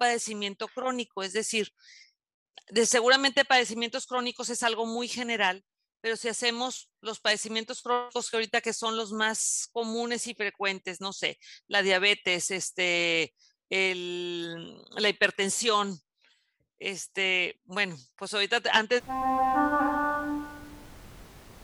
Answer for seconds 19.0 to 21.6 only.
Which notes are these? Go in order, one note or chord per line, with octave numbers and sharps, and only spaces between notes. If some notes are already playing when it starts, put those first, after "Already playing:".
C4
C4
C4
D4
D4
C4
D4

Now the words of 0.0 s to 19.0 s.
padecimiento crónico. Es decir, de seguramente padecimientos crónicos es algo muy general, pero si hacemos los padecimientos crónicos que ahorita que son los más comunes y frecuentes, no sé, la diabetes, este, la hipertensión, este, bueno, pues ahorita antes